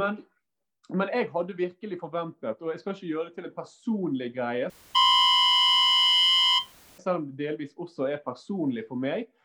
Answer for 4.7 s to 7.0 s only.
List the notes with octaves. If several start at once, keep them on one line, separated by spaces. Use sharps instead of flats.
B5 C6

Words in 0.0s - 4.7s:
Men, men jeg hadde virkelig forventet, og jeg skal ikke gjøre det til en personlig greie,